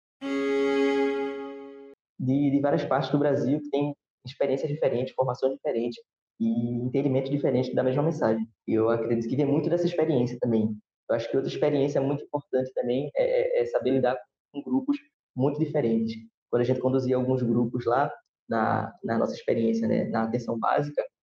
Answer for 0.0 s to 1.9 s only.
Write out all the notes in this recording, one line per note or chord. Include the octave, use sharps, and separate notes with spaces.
C#4 G#4